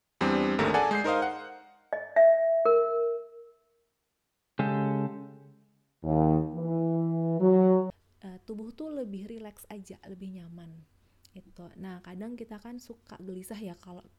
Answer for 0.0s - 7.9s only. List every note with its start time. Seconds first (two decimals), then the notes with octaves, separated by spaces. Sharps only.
0.21 E2 G3 C4 D4
0.58 G#1 D#2 D3 A3 A#4
0.74 G#4 A4 D5 F#5 G#5
0.91 G#3 G6 C7
1.04 D#4 A#4 C5 D#5 F5
1.22 F#5
1.93 D#5
2.16 E5
2.66 A#4
4.59 C#3 G#3 G4 A4
6.04 D#2
6.54 E3
7.40 F#3